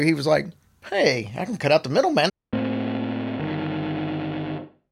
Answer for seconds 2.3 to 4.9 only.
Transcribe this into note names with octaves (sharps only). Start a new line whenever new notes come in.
A2 A#3 C4
G1 D#3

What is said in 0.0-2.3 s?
he was like, "Hey, I can cut out the middleman.